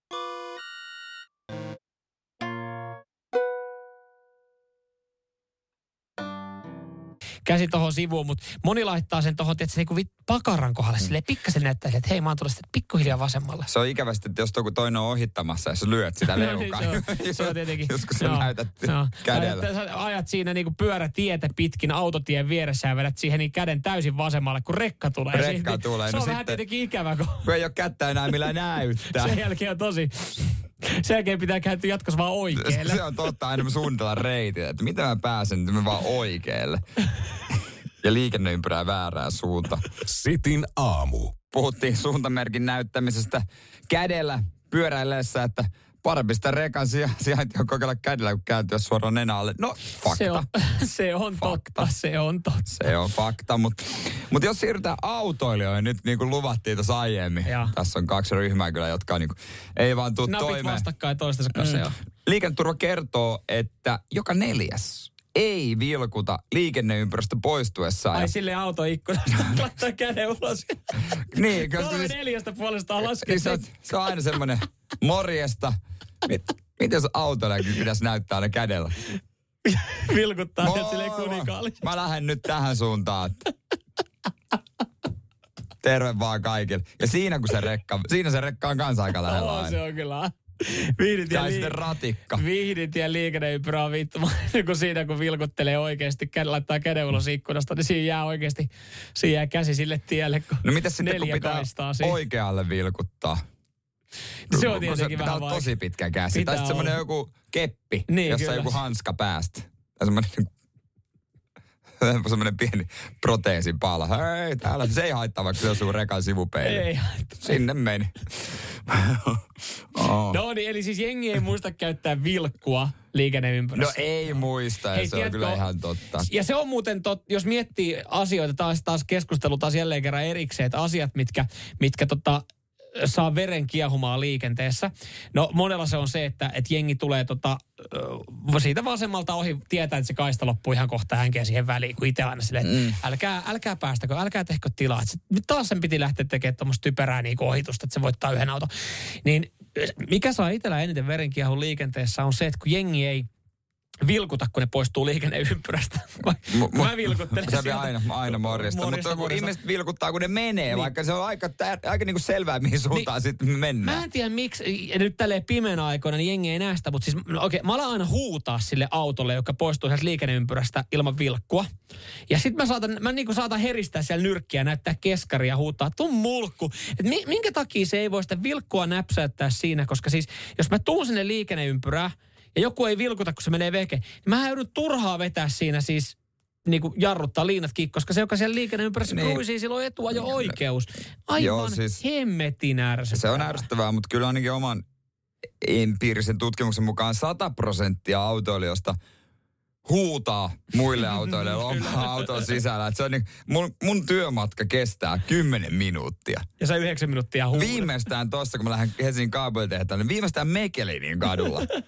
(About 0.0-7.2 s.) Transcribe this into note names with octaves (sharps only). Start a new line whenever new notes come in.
F4 B4 C#6 D6
F6 F#6 A#6
A2 D#3 C5
A#2 A#3 F4 C#5
B4 F#5
G2 G3 D4
F#2 C3 E3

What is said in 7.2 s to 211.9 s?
käsi tuohon sivuun. Mutta moni laittaa sen tuohon, että se niin kuin vit- pakaran kohdalle Mm. silleen pikkasen näyttää, että hei mä oon tullut sitten pikkuhiljaa vasemmalle. Se on ikävästi, että jos joku toinen on ohittamassa ja sä lyöt sitä No niin, leukaa. se on- se on tietenkin. Just kun sä Joo, näytät joo. kädellä. Sä ajat siinä niinku pyörätietä pitkin autotien vieressä ja vedät siihen niin käden täysin vasemmalle, kun rekka tulee. Rekka Siitä- tulee, Se no on vähän sitten- tietenkin ikävä, kun Kun ei ole kättä enää millä näyttää. sen jälkeen on tosi... Sen jälkeen pitää kääntyä jatkossa vaan oikealle. Se on totta, aina me suunnitellaan reitit, että miten mä pääsen nyt vaan oikealle. ja liikenneympyrää väärään suuntaan. Sitin aamu. Puhuttiin suuntamerkin näyttämisestä kädellä pyöräillessä, että parempi sitä rekan sija- sijaintia kokeilla kädellä, kun kääntyä suoraan nenälle. No, fakta. Se on, se on totta, se on totta. Se on fakta, mutta mut jos siirrytään autoilijoihin nyt niin kuin luvattiin tuossa aiemmin. Joo. Tässä on kaksi ryhmää kyllä, jotka on niin kuin, ei vaan tuu Napit toimeen. vastakkain toistensa kanssa, mm. Liikenneturva kertoo, että joka neljäs ei vilkuta liikenneympäristö poistuessaan. Ai Ja- sille autoikkunasta laittaa käden ulos. niin, koska Kolme siis- neljästä puolestaan laskee. niin se, on, se on aina semmoinen morjesta. Mit, miten jos autollakin pitäisi näyttää aina kädellä? Vilkuttaa Moi, silleen kuninkaallisesti. Mä lähden nyt tähän suuntaan. Terve vaan kaikille. Ja siinä kun se rekka, siinä se rekka on kanssa aika lähellä aina. se on kyllä. Vihdit ja, sitten ratikka. vihdit ja liikenneympyrä on vittu. kun siinä kun vilkuttelee oikeasti, laittaa käden ulos ikkunasta, niin siinä jää oikeasti, siinä jää käsi sille tielle, kun No mitä sitten kun pitää oikealle vilkuttaa? Se on tietenkin pitää vähän olla tosi pitkä käsi. Pitää tai sitten semmoinen joku keppi, Niin, jossa kyllä. on joku hanska päästä. Tai semmoinen semmoinen pieni proteesin pala. Hei, täällä. Se ei haittaa, vaikka se osuu rekan sivupeille. Ei. Sinne meni. oh. No niin, eli siis jengi ei muista käyttää vilkkua liikenneympyrässä. No ei muista, Hei, se on tiedätkö- kyllä ihan totta. Ja se on muuten, tot, jos miettii asioita, taas, taas keskustelu taas jälleen kerran erikseen, että asiat, mitkä, mitkä tota, saa veren kiehumaan liikenteessä. No monella se on se, että, että jengi tulee tota, siitä vasemmalta ohi, tietää, että se kaista loppuu ihan kohta hänkeä siihen väliin, kun itse aina silleen, mm. älkää, älkää päästäkö, älkää tehkö tilaa. Et nyt taas sen piti lähteä tekemään tuommoista typerää niin ohitusta, että se voittaa yhden auton. Niin mikä saa itsellä eniten verenkiehun liikenteessä on se, että kun jengi ei vilkuta, kun ne poistuu liikenneympyrästä. Mu- mä vilkuttelen Se sieltä. aina, aina morjesta. Morjesta, Mutta kun morjesta. ihmiset vilkuttaa, kun ne menee, Niin. vaikka se on aika, tär, aika niinku selvää, mihin suuntaan sitten mennään. Mä en tiedä miksi, ja nyt tälleen pimeänä aikoina, niin jengi ei näe sitä, mutta siis no okei, mä alan aina huutaa sille autolle, joka poistuu sieltä liikenneympyrästä ilman vilkkua. Ja sit mä saatan, mä niinku saatan heristää siellä nyrkkiä, näyttää keskaria ja huutaa, tuu mulkku. Et mi, minkä takia se ei voi sitä vilkkua näpsäyttää siinä, koska siis jos mä tuun sinne liikenneympyrään, ja joku ei vilkuta, kun se menee veke, niin mä joudun turhaa vetää siinä siis niin kuin jarruttaa liinat kiinni, koska se, joka siellä liikenneympyrässä Niin. kruisii, silloin etua jo oikeus. Aivan Joo, siis, hemmetin ärsyttävää. Se on ärsyttävää, mutta kyllä ainakin oman empiirisen tutkimuksen mukaan 100 prosenttia autoilijoista huutaa muille autoilijoille oman auton sisällä. Et se on niin, mun, mun työmatka kestää 10 minuuttia. Ja sä yhdeksän minuuttia huudat. Viimeistään tuossa, kun mä lähden Helsingin kaapelitehtaalle, niin viimeistään Mekelinin kadulla.